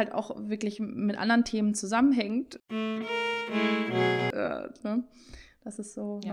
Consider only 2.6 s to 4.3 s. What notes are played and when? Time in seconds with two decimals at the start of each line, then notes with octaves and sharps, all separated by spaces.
2.71 A3
3.05 A#4
3.50 G#3 A3 E4
3.91 B2 F#3 G#4